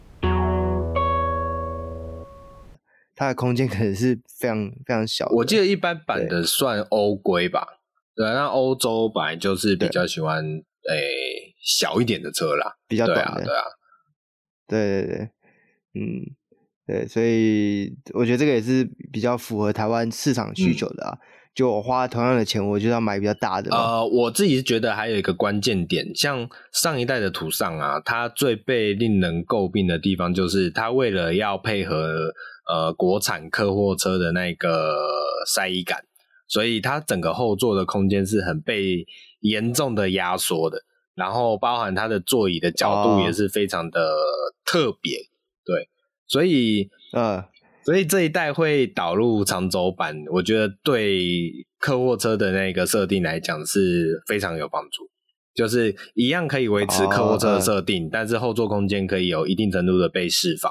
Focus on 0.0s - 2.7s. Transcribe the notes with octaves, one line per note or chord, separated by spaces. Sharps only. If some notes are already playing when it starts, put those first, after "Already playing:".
E2 F#3
C#5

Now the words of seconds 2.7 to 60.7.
嗯它的空间可能是非常非常小，我记得一般版的算欧规吧，对，对，那欧洲版就是比较喜欢诶、欸、小一点的车啦，比较短的，对啊，对对对，嗯，对，所以我觉得这个也是比较符合台湾市场需求的啊。嗯、就我花同样的钱，我就要买比较大的。呃，我自己是觉得还有一个关键点，像上一代的途尚啊，它最被令人诟病的地方就是它为了要配合。呃，国产客货车的那个晒衣感，所以它整个后座的空间是很被严重的压缩的，然后包含它的座椅的角度也是非常的特别，哦、对，所以呃，所以这一代会导入长轴版，我觉得对客货车的那个设定来讲是非常有帮助，就是一样可以维持客货车的设定，哦、但是后座空间可以有一定程度的被释放。